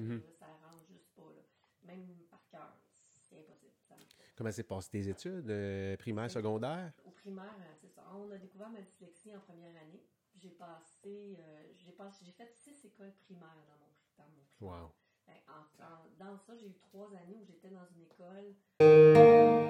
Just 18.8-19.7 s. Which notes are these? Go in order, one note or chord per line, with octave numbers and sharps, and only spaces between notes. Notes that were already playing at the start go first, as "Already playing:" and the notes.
Already playing: D#3
A#3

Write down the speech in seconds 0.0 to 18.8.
Mhm. là. Ça rentre juste pas. Là. Même par cœur, c'est impossible. Ça. Comment s'est passé tes études, euh, primaire, secondaire? Au primaire, euh, c'est ça. On a découvert ma dyslexie en première année. J'ai passé, euh, j'ai passé, j'ai fait six écoles primaires dans mon, dans mon primaire. Wow. Ben, en- en- dans ça, j'ai eu trois années où j'étais dans une école